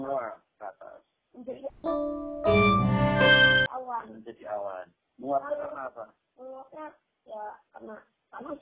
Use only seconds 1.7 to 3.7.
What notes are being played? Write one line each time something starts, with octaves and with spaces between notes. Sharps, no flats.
D4 E4 D5
A1 G2 G#3 E4 D#5 D6
B1 C3 D4
C5 D5 G6